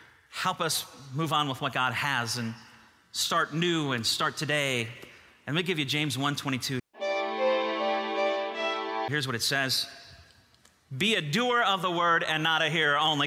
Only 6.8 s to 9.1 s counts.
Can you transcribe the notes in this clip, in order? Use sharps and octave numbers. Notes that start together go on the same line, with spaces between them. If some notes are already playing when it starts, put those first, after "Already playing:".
A3 E4 G4 D5
C5
D5
D5
A3 E4 G4 E5